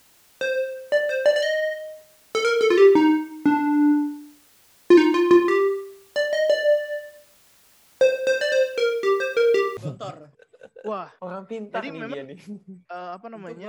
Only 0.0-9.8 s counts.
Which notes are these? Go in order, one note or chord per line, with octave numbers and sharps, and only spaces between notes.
C5
D5
C5
D5
D5
D#5
A4
A#4
A4
F4
G4
D#4
D4
F4
D#4
F4
F4
G4
D5
D#5
D5
C5
C5
D5
C5
A#4
G4
C5
A#4
G4